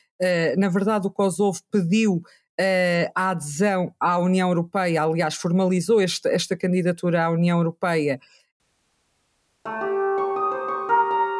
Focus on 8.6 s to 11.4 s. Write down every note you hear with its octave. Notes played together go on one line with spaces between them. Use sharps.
A3
G4
C#6
D#6
C5
C#6
A#4
A#5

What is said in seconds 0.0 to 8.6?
Uh, na verdade, o Kosovo pediu uh, a adesão à União Europeia, aliás, formalizou esta, esta candidatura à União Europeia